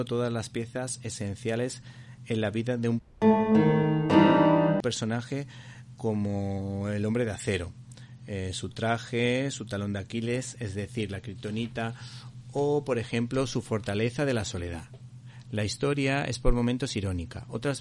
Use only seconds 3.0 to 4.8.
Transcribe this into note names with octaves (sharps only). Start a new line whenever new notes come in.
A3
D#3
E3 G3 D4 D#4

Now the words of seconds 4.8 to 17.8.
personaje como el hombre de acero. Eh, su traje, su talón de Aquiles, es decir, la kriptonita, o por ejemplo su fortaleza de la soledad. La historia es por momentos irónica, otras